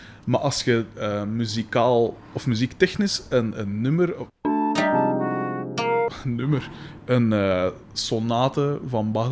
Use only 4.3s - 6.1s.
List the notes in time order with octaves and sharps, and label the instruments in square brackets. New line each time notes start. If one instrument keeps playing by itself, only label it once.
[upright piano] A3 [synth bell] D4 [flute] A5
[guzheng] G3 D#4 [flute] E5
[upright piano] C3 F3 G#3 [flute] A5
[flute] F#4
[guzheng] A#3 [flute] F5